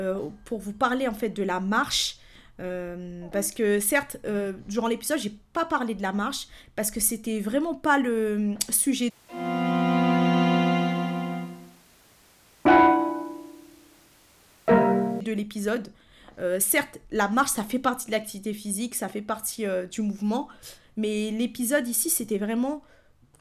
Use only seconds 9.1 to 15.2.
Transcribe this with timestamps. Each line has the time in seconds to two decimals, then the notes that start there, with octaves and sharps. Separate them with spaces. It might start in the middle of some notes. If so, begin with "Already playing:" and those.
9.34 F3 B3 C4 F4
12.65 D4 E4 F4 F#5 G#5
14.68 G3 A#3 A#4 E5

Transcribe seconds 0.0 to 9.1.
pour vous parler en fait de la marche. parce que certes, durant l'épisode, j'ai pas parlé de la marche parce que c'était vraiment pas le sujet